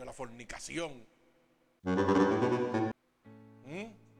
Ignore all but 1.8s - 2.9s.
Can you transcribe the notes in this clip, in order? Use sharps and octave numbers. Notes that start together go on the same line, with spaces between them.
F#2
G2
G2
F#2
G2
A2
B2
B2
A2